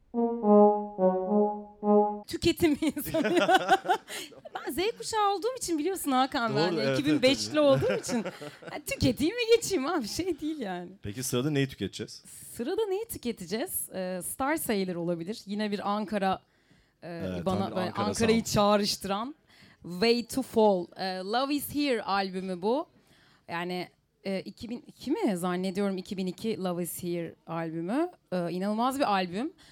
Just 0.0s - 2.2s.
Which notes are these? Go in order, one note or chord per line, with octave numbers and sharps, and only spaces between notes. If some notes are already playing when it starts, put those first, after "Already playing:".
A#3
G#3
F#3
G#3
G#3